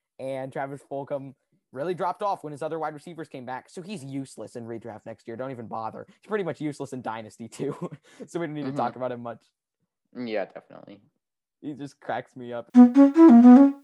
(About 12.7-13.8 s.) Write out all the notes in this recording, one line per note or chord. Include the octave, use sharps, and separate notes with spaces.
B3
C#4
E4
A#3
B3
C#4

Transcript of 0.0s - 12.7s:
and Travis Fulgham really dropped off when his other wide receivers came back. So he's useless in redraft next year. Don't even bother. He's pretty much useless in Dynasty, too. so we don't need Mhm. to talk about him much. Yeah, definitely. he just cracks me up.